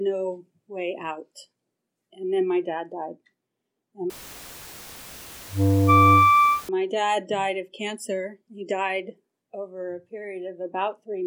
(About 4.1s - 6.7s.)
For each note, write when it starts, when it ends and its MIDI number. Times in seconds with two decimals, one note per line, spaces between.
5.50 6.24 43
5.89 6.55 86